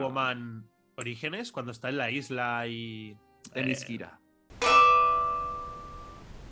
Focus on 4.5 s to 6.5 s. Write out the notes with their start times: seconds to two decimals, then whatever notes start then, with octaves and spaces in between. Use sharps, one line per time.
4.62 B4 D5 E5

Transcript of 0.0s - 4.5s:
Woman Orígenes, cuando está en la isla y. Themyscira.